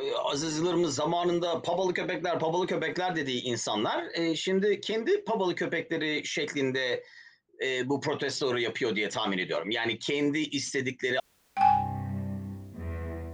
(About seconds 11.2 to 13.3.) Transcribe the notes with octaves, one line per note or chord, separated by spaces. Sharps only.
C2 G2 G5 G#5
E2